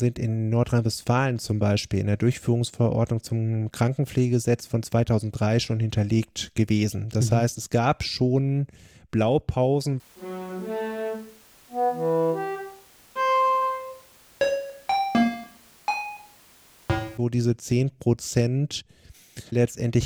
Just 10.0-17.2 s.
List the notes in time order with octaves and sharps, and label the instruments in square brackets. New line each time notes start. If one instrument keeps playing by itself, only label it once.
[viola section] F#3
A3
[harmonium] B3
E3
G4
[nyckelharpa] C5
[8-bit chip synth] C#5
G5
A#3
G#5
A2